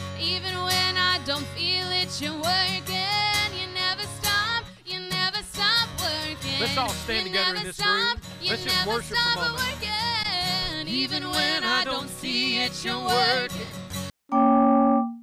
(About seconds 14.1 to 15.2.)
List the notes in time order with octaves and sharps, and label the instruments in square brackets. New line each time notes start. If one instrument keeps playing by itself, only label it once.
[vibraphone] A#3 G5 D6 [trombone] C#4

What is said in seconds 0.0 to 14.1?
Even when I don't feel it, you're working. You never stop. You never stop working. Let's all stand together in this room. Let's just worship for a moment. working. Even when I don't see it, you're working.